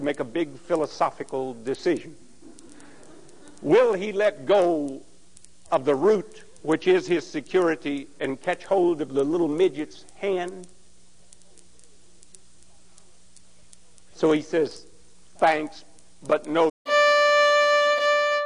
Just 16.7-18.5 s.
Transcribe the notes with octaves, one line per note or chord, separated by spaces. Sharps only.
D5
D5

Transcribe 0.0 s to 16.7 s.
make a big philosophical decision. Will he let go of the root, which is his security, and catch hold of the little midget's hand? So he says, thanks, but no